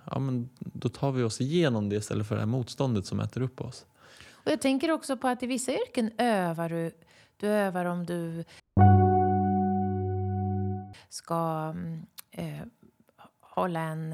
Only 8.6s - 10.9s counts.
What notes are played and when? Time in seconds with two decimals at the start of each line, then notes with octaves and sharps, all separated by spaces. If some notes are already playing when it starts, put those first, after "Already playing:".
8.77 G2 F#4 F#5